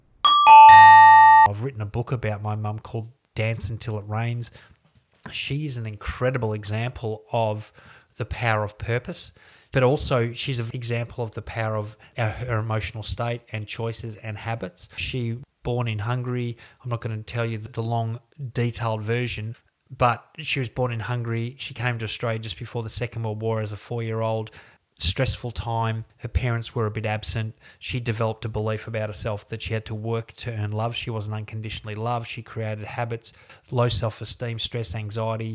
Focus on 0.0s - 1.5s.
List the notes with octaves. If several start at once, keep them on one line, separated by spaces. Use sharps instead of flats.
D6
A5
A#6